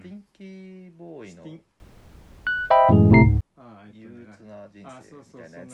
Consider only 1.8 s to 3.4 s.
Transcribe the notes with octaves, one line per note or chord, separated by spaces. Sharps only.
F#6
C5 D#5 E5 G5 B5
F#2 A2 E3 G#3 G#4
G1 A2 C3 A3 A#5 C7
C#2 G#2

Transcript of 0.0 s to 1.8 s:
スティンキーボーイのスティン